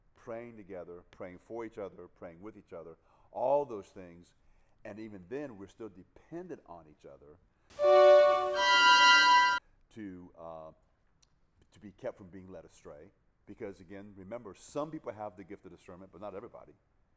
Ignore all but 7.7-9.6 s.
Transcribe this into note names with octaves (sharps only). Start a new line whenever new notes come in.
F#4 D5
B5 F6 G6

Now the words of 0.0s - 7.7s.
praying together, praying for each other, praying with each other, all those things. And even then, we're still dependent on each other